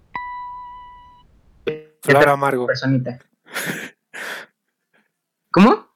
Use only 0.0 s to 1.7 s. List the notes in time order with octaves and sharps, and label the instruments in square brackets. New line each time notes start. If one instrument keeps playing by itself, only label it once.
[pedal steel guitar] B5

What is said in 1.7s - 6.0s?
Flor Amargo? Personita. ¿Cómo?